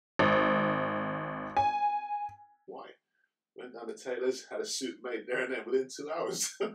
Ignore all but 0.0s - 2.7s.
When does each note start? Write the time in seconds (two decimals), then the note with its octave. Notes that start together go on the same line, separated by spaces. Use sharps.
0.19 G#1
1.57 G#5